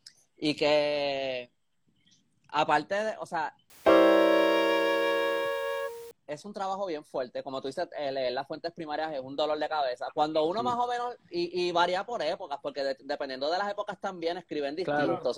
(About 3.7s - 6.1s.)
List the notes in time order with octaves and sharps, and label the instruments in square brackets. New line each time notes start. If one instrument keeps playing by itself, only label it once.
[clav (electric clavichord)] G3 [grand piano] E4 C5 [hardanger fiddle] A#4 [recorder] C#5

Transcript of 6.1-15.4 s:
es un trabajo bien fuerte. Como tú dices, leer las fuentes primarias es un dolor de cabeza. Cuando uno más o menos, y, y varía por épocas, porque dependiendo de las épocas también escriben distintos.